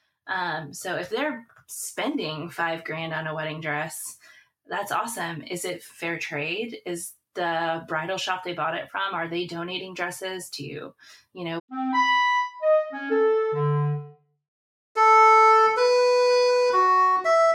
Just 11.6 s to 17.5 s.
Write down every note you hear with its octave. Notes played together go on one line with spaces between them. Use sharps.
C4
B5
D#5
C#4
A4
D3
A4
B4
F#4
E5